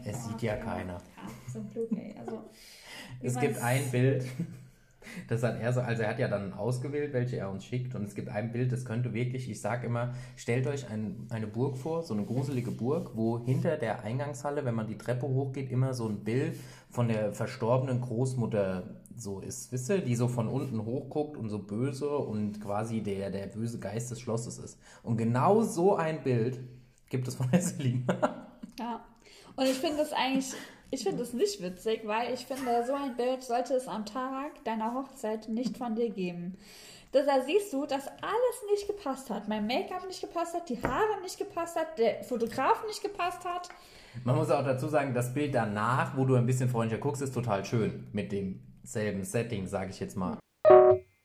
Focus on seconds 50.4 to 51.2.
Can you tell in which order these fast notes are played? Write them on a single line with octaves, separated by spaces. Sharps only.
D#5 D5 F#4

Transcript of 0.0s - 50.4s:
Es boah, sieht ja keiner. Ja, zum Glück, ey. Also, Es gibt ein Bild, das hat er so, also er hat ja dann ausgewählt, welche er uns schickt und es gibt ein Bild, das könnte wirklich, ich sag immer, stellt euch ein, eine Burg vor, so eine gruselige Burg, wo hinter der Eingangshalle, wenn man die Treppe hochgeht, immer so ein Bild von der verstorbenen Großmutter so ist, wisst ihr, die so von unten hochguckt und so böse und quasi der, der böse Geist des Schlosses ist. Und genau so ein Bild gibt es von der Selina. Ja. Und ich finde das eigentlich, ich finde das nicht witzig, weil ich finde, so ein Bild sollte es am Tag deiner Hochzeit nicht von dir geben. Da da siehst du, dass alles nicht gepasst hat. Mein Make-up nicht gepasst hat, die Haare nicht gepasst hat, der Fotograf nicht gepasst hat. Man muss auch dazu sagen, das Bild danach, wo du ein bisschen freundlicher guckst, ist total schön. Mit demselben Setting, sage ich jetzt mal.